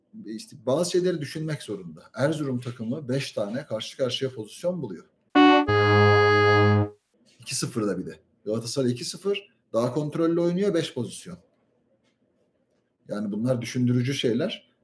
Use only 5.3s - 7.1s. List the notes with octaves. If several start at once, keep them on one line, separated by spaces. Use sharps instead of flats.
D4 F#4
G#2 G#4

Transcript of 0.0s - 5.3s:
işte bazı şeyleri düşünmek zorunda. Erzurum takımı 5 tane karşı karşıya pozisyon buluyor.